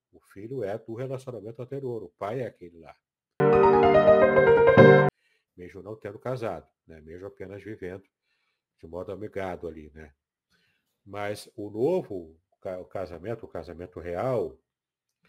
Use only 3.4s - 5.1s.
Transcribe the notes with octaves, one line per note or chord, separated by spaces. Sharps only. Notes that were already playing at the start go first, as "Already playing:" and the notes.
Already playing: D3 G3 A#3
D#6
A#5
G#5
F5
D#5
D#5
C5
C5
A#4
A#4
C5
D3 G3 A#3 C5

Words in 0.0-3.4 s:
o filho é do relacionamento anterior, o pai é aquele lá,